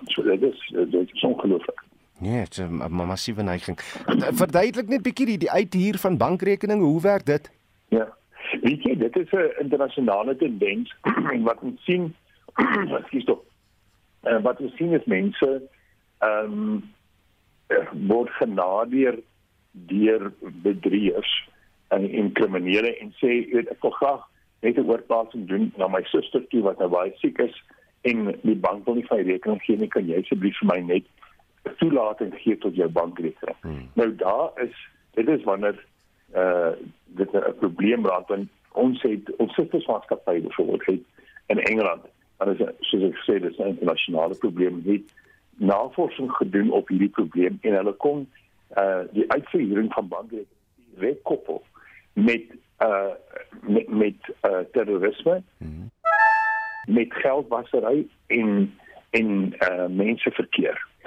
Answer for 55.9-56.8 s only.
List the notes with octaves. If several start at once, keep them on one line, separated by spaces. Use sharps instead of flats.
E5
G#5
A5